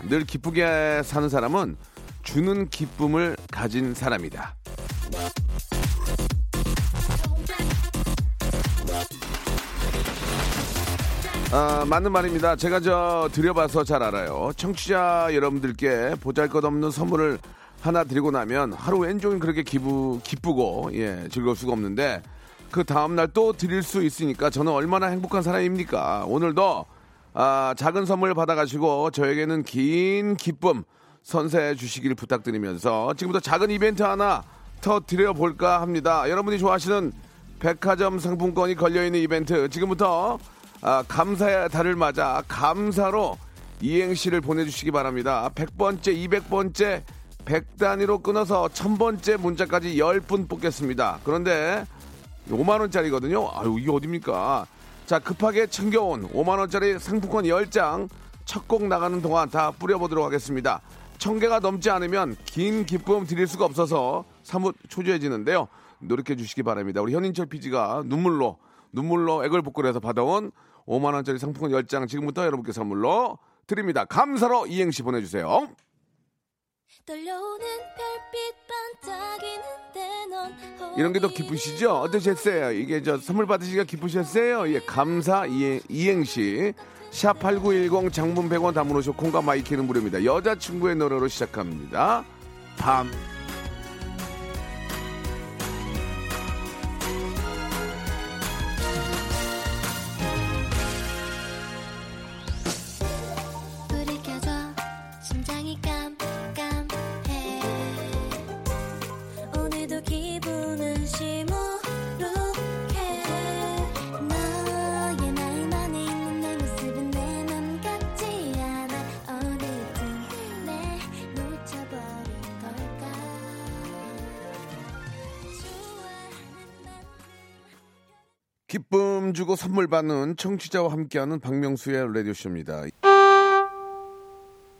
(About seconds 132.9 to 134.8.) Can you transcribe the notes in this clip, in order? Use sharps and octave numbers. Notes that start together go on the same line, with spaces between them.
G4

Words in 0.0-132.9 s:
늘 기쁘게 사는 사람은 주는 기쁨을 가진 사람이다. 아, 맞는 말입니다. 제가 저 드려봐서 잘 알아요. 청취자 여러분들께 보잘것없는 선물을 하나 드리고 나면 하루 왼종일 그렇게 기부 기쁘고 예 즐거울 수가 없는데 그 다음날 또 드릴 수 있으니까 저는 얼마나 행복한 사람입니까? 오늘도 아, 작은 선물 받아가시고 저에게는 긴 기쁨 선사해 주시길 부탁드리면서 지금부터 작은 이벤트 하나 더 드려 볼까 합니다. 여러분이 좋아하시는 백화점 상품권이 걸려있는 이벤트 지금부터 아, 감사의 달을 맞아 감사로 이행시를 보내주시기 바랍니다. 100번째, 200번째, 100단위로 끊어서 1000번째 문자까지 10분 뽑겠습니다. 그런데 5만 원짜리거든요. 아유 이게 어딥니까? 자 급하게 챙겨온 5만 원짜리 상품권 10장 첫 곡 나가는 동안 다 뿌려보도록 하겠습니다. 천 개가 넘지 않으면 긴 기쁨 드릴 수가 없어서 사뭇 초조해지는데요. 노력해 주시기 바랍니다. 우리 현인철 PD가 눈물로 눈물로 애걸복걸해서 받아온 5만 원짜리 상품권 10장 지금부터 여러분께 선물로 드립니다. 감사로 이행시 보내주세요. 이런 게 더 기쁘시죠? 어떠셨어요? 이게 저 선물 받으시기가 기쁘셨어요? 예, 감사 이행, 이행시. 샵8910 장문 100원 담으로셔 콩과 마이키는 무료입니다. 여자친구의 노래로 시작합니다. 밤. 기쁨 주고 선물 받는 청취자와 함께하는 박명수의 라디오쇼입니다.